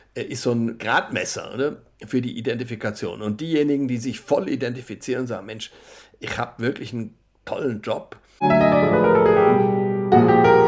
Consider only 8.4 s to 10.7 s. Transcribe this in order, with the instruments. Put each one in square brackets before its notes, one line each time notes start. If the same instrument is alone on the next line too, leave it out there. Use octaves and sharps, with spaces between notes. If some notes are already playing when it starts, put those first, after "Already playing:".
Already playing: [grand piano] D3 F#3 A3 G#5
E5
D#5
D5
A2 F3 G#3
B4
A#4
A4
G#4
G4
B2 G3
A#2 F3 G#3 F#4
G4
A#4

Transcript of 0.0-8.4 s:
äh, ist so ein Gradmesser oder? für die Identifikation. Und diejenigen, die sich voll identifizieren und sagen, Mensch, ich habe wirklich einen tollen Job.